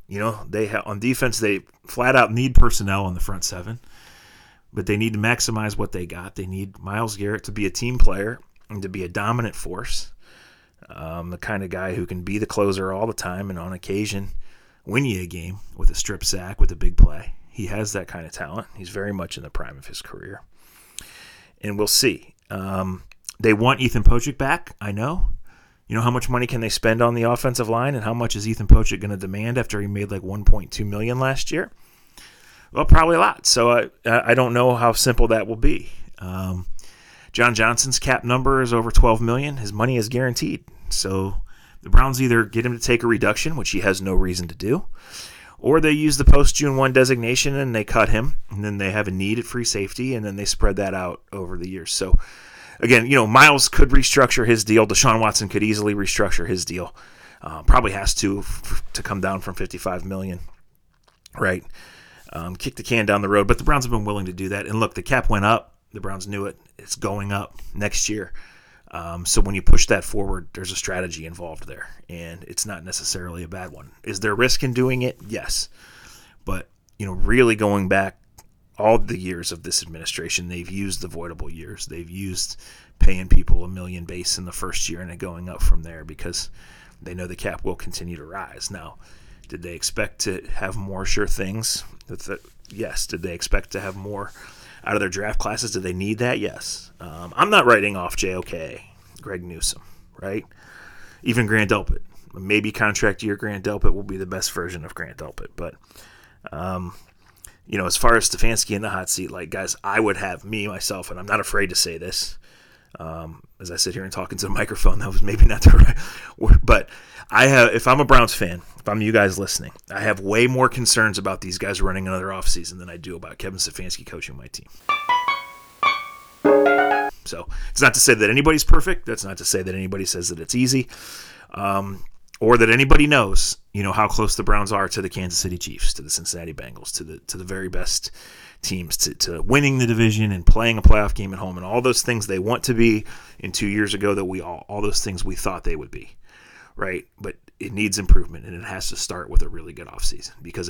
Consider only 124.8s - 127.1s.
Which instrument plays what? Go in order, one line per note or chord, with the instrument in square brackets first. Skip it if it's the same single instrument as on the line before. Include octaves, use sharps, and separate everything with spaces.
[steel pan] D6
B5
C#6
D6
C#6
D4 G#4 C#5
F5
F#5
G#5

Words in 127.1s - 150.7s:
So it's not to say that anybody's perfect. That's not to say that anybody says that it's easy, um, or that anybody knows, you know, how close the Browns are to the Kansas City Chiefs, to the Cincinnati Bengals, to the to the very best teams to, to winning the division and playing a playoff game at home and all those things they want to be in two years ago that we all all those things we thought they would be right? But it needs improvement and it has to start with a really good offseason because